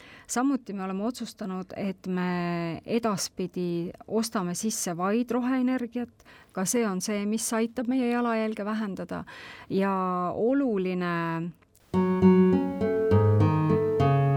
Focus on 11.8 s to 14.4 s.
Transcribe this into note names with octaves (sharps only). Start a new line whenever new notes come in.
F#3
F#3
C#4
A3
G#2
D#3
A3
C#3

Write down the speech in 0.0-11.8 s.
samuti me oleme otsustanud, et me edaspidi ostame sisse vaid roheenergiat, ka see on see, mis aitab meie jalajälge vähendada ja oluline